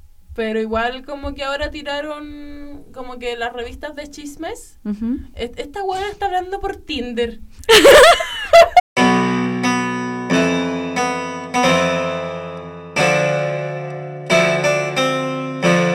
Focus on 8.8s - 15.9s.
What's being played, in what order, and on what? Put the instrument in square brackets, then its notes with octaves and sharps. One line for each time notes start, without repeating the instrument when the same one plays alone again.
[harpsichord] B1 B2 B3
B3
F2 E3
B3
B3
F2 E3 C4
D2 D3 F3 D4
D2 D3 F3 E4
D4
C4
F2 D3 F3